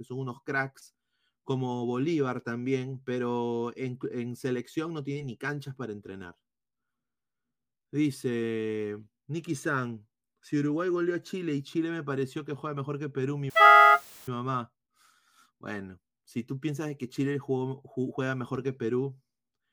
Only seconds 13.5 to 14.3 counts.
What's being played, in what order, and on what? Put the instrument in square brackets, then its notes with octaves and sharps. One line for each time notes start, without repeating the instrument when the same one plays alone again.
[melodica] E5
G#4
F5